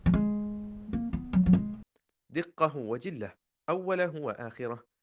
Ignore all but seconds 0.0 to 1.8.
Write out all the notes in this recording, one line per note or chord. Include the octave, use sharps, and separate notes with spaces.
F#3
G#3
A#3
B3
F#3
F#3
G#3